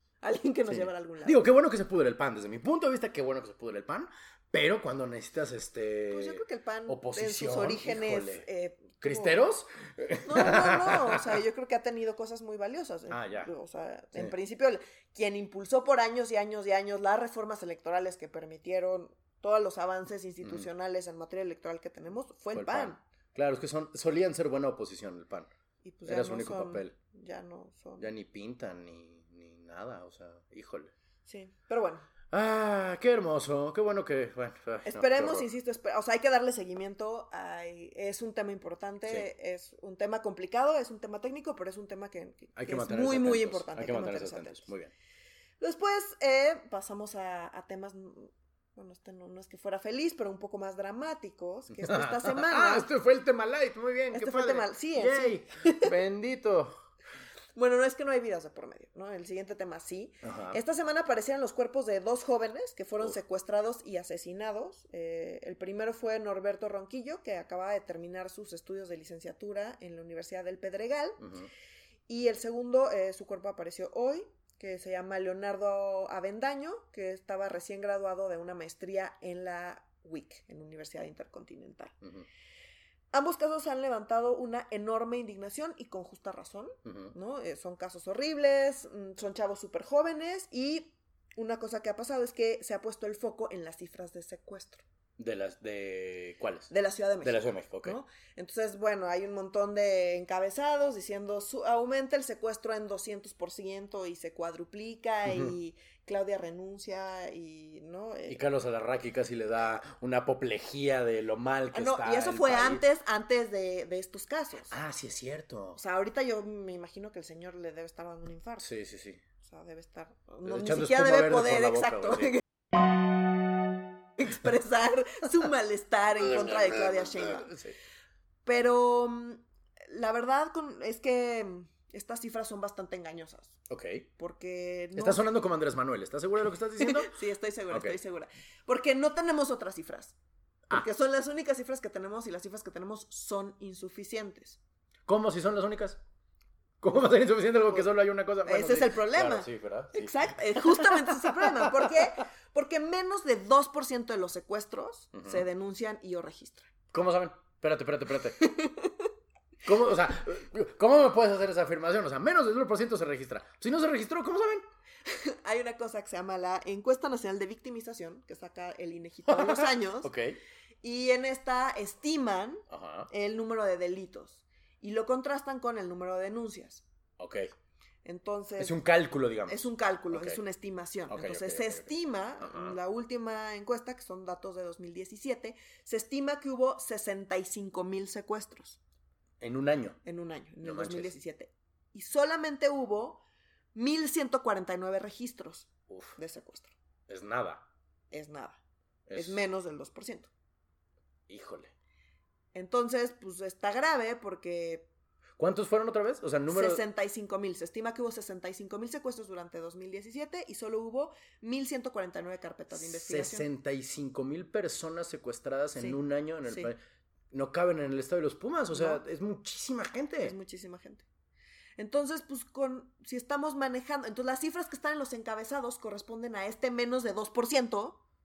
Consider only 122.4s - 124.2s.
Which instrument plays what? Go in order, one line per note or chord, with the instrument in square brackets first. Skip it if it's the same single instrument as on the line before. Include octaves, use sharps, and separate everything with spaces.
[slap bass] F#3 [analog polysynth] D#5 F#5 A5 [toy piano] F5 C6 D#6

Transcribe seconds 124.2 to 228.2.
expresar su malestar en contra de Claudia Sheinbaum. Sí. Pero mm, la verdad con, es que mm, estas cifras son bastante engañosas. Ok. Porque no. Está sonando como Andrés Manuel. ¿Estás segura de lo que estás diciendo? sí, estoy segura, estoy segura. Porque no tenemos otras cifras. Porque Ah. son las únicas cifras que tenemos y las cifras que tenemos son insuficientes. ¿Cómo si son las únicas? ¿Cómo va a ser insuficiente algo que solo hay una cosa? Ese es el problema. Claro, sí, ¿verdad? Sí. Exacto, eh, justamente ese es el problema. ¿Por qué? Porque menos de 2% de los secuestros se denuncian y o registran. ¿Cómo saben? Espérate, espérate, espérate. ¿Cómo, o sea, ¿cómo me puedes hacer esa afirmación? O sea, menos del 1% se registra. Si no se registró, ¿cómo saben? Hay una cosa que se llama la Encuesta Nacional de Victimización, que saca el INEGI todos los años, Ok. y en esta estiman Ajá. el número de delitos y lo contrastan con el número de denuncias. Ok. Entonces, Es un cálculo, digamos. es un cálculo, es una estimación. Ok, Entonces, se estima, la última encuesta, que son datos de 2017, se estima que hubo 65 mil secuestros En un año. en un año, en No el manches. 2017. Y solamente hubo 1.149 registros Uf, de secuestro. es nada. Es nada. Es, menos del 2%. Híjole. Entonces, pues está grave porque ¿Cuántos fueron otra vez? O sea, número. 65 mil. Se estima que hubo 65 mil secuestros durante 2017 y solo hubo 1.149 carpetas de investigación. 65 mil personas secuestradas en Sí, un año en el sí. país. No caben en el estado de los Pumas. O sea, No. es muchísima gente. Es muchísima gente. Entonces, pues con si estamos manejando, entonces las cifras que están en los encabezados corresponden a este menos de 2%